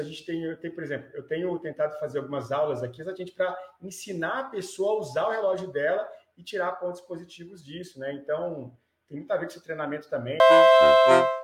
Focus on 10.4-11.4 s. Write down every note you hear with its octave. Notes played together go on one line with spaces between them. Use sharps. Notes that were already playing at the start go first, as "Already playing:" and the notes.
Already playing: C5 E5
E3
D2
C3 F3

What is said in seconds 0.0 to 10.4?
A gente tem, tem por exemplo, eu tenho tentado fazer algumas aulas aqui exatamente para ensinar a pessoa a usar o relógio dela e tirar pontos positivos disso, né? Então, tem muito a ver com esse treinamento também.